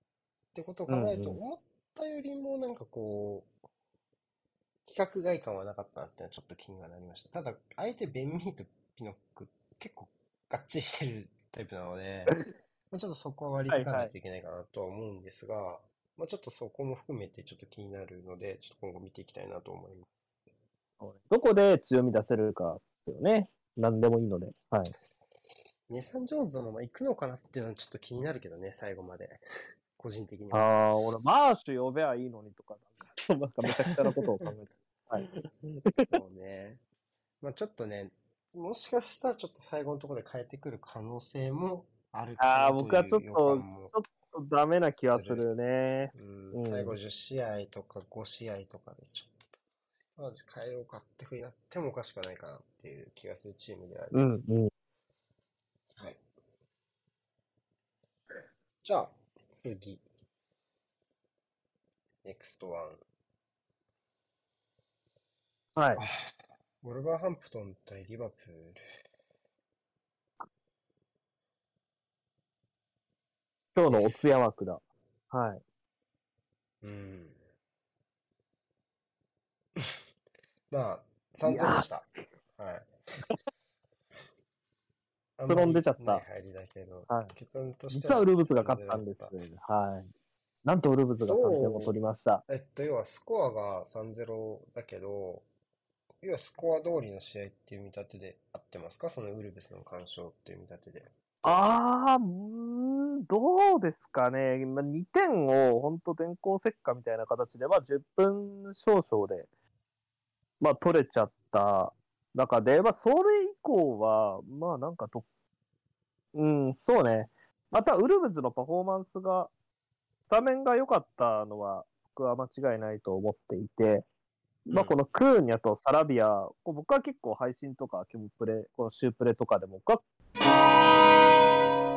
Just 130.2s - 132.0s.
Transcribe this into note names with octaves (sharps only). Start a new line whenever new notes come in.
C#3 D#4 B4 D6